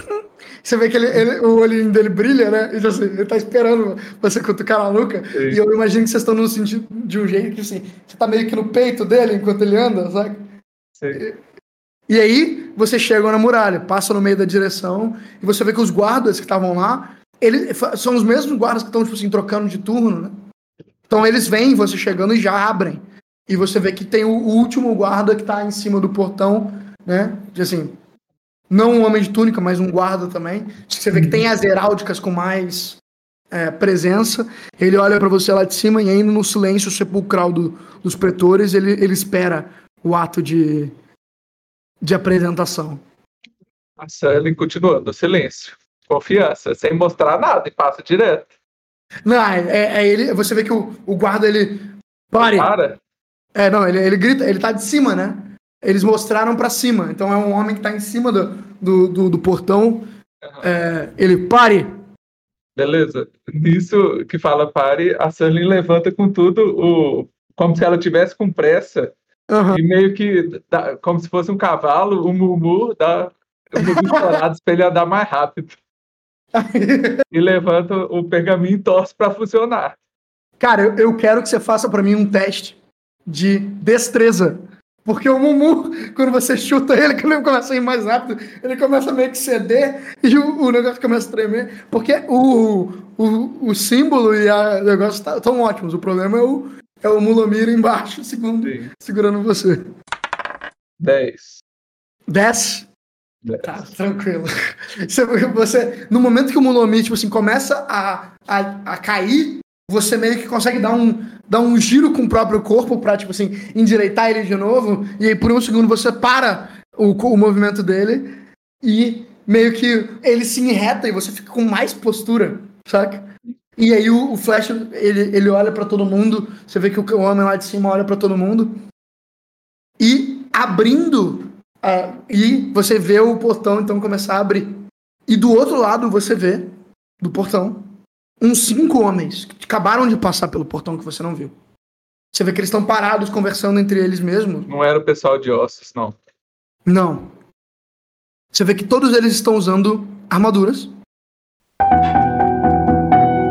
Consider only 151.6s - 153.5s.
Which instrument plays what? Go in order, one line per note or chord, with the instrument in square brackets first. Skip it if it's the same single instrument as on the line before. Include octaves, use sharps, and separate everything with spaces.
[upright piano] G5
E2 F#5
B2 G5
F#3 G5
E2 F#5
E2 F#5
B2 F#5
F#3